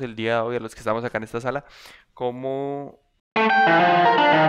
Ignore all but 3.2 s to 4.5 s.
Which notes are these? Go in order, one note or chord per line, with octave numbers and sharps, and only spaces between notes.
A3
G5
E3
F3
A#4
D4
D#3